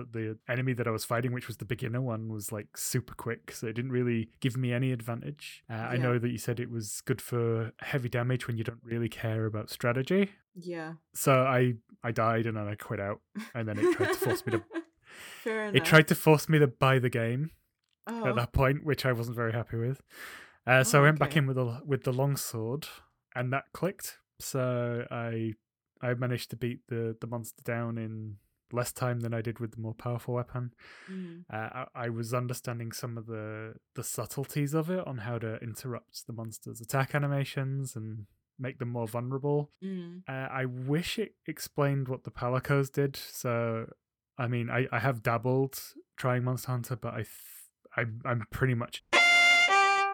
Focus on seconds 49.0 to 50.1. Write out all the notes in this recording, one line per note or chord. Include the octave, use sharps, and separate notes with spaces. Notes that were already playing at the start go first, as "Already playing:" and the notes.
F5
G4